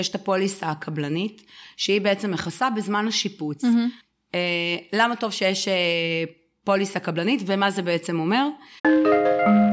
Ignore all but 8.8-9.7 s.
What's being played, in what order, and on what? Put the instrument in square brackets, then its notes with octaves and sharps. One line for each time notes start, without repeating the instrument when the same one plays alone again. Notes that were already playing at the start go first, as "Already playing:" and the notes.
[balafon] D#4 [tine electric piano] C5
[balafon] G#4 [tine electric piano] D#5
[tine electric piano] F5
[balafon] C5
[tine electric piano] F5
[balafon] G#3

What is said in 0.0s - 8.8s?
יש את הפוליסה הקבלנית, שהיא בעצם מכסה בזמן השיפוץ. אה, למה טוב שיש אה, פוליסה קבלנית, ומה זה בעצם אומר?